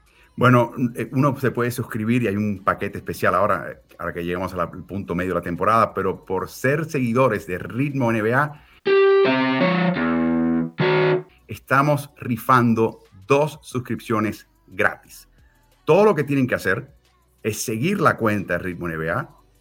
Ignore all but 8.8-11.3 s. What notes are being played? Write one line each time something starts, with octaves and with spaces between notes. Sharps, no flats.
G4
C4 E5
F3 C#5
E2
D#3 F#4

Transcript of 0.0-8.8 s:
Bueno, eh, uno se puede suscribir y hay un paquete especial ahora, ahora que llegamos al punto medio de la temporada, pero por ser seguidores de Ritmo NBA,